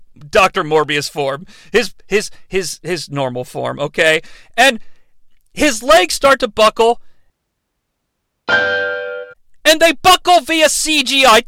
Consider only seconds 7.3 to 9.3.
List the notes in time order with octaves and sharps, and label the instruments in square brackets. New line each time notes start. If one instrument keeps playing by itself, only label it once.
[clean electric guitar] B4 D5 G5 [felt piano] F6 G6